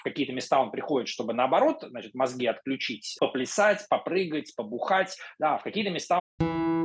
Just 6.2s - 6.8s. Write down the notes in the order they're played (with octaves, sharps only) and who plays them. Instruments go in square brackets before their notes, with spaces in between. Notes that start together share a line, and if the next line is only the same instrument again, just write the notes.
[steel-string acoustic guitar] E3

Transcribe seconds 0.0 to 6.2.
в какие-то места он приходит, чтобы наоборот, значит, мозги отключить, поплясать, попрыгать, побухать. Да, в какие-то места